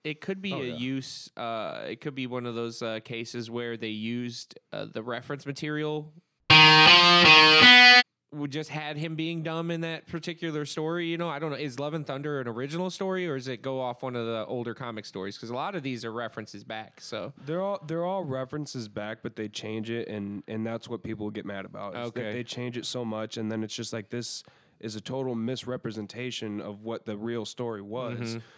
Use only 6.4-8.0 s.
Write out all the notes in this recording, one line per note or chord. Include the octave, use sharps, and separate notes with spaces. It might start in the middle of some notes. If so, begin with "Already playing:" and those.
D#3
F3
D#3
B3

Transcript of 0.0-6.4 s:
It could be Oh, a yeah. use. Uh, it could be one of those uh, cases where they used uh, the reference material.